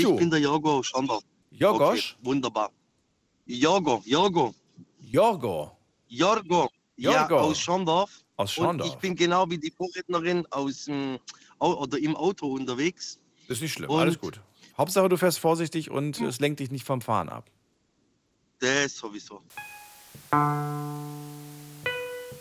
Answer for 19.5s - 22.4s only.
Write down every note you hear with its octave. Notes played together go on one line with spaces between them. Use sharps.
G#5
D3
B4